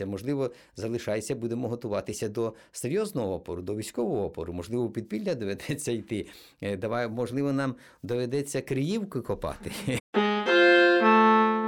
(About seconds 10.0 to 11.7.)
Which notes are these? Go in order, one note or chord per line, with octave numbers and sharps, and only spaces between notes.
G#3
F4 C5
A3